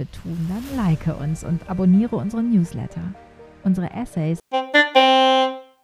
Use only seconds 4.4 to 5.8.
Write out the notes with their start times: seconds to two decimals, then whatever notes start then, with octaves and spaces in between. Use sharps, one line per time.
4.53 C4
4.74 D4
4.95 C4